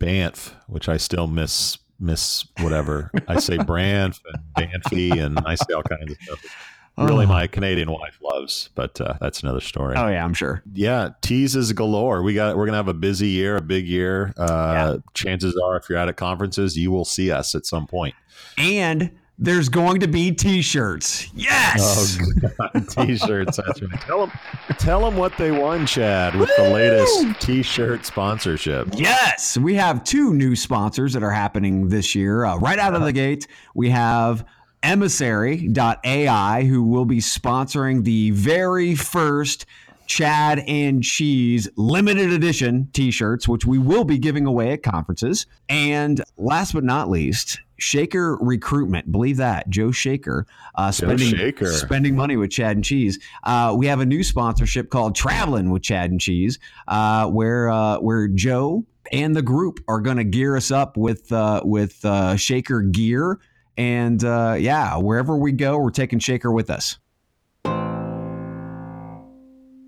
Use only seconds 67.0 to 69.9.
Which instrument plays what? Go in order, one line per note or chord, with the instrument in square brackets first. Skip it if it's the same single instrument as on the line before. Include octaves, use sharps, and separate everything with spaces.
[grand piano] A1 [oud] C4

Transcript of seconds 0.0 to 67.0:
Banff, which I still miss, miss whatever. I say Branf and Banffy, and I say all kinds of stuff. Really, my Canadian wife loves, but uh, that's another story. Oh yeah, I'm sure. yeah, teases galore. We got we're gonna have a busy year, a big year. Uh, Chances are, if you're out at conferences, you will see us at some point. And there's going to be T-shirts. Yes. Oh, God. T-shirts. That's right. Tell them, tell them what they won, Chad, with the latest T-shirt sponsorship. Yes, we have two new sponsors that are happening this year. Uh, right out of the gate, we have emissary.ai, who will be sponsoring the very first Chad and Cheese limited edition t shirts, which we will be giving away at conferences. And last but not least, Shaker Recruitment. Believe that. Joe Shaker. Uh, spending, Shaker. spending money with Chad and Cheese. Uh, we have a new sponsorship called Traveling with Chad and Cheese, uh, where, uh, where Joe and the group are going to gear us up with, uh, with uh, Shaker gear. And uh, yeah, wherever we go, we're taking Shaker with us.